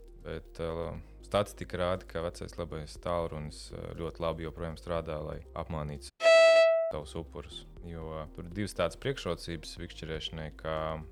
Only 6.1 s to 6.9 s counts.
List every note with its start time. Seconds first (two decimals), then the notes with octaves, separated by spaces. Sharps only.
6.21 E5